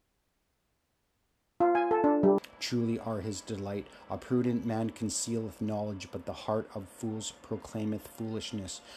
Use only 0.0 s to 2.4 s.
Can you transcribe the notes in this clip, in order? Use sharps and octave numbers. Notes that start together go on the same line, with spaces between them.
F4
G#5
A4
D4
G3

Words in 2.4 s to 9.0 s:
truly are his delight. A prudent man concealeth knowledge, but the heart of fools proclaimeth foolishness.